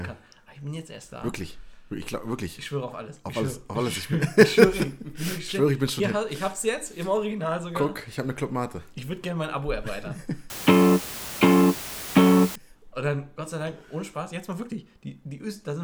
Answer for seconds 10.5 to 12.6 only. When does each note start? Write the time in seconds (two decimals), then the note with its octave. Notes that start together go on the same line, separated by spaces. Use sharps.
10.68 F#3 C#4 F4 A4
11.43 F#3 C#4 F4 A4
12.16 F#3 C#4 F#4 A4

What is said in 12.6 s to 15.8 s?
Und dann, Gott sei Dank, ohne Spaß, jetzt mal wirklich, die, die Öst, da sind